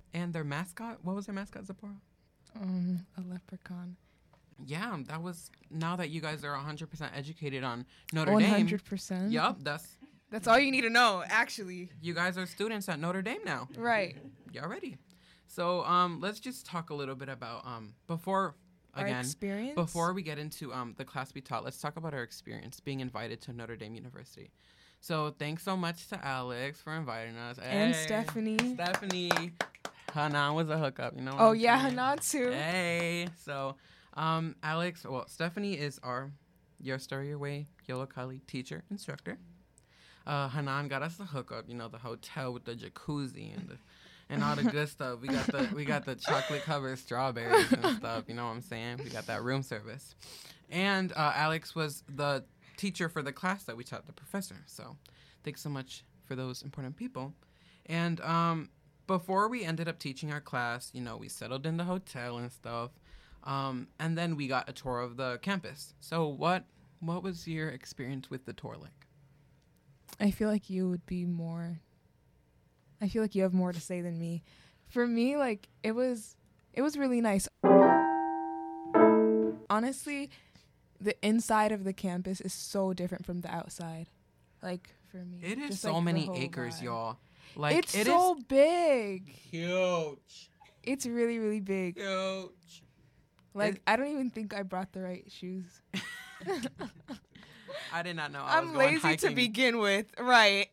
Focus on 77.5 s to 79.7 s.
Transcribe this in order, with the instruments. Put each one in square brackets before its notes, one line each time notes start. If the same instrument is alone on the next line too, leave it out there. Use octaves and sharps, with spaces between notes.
[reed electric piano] F#3 C4 G4 G#4 B4 D5
E4 G5 A#5
A3 D#4 E4 A4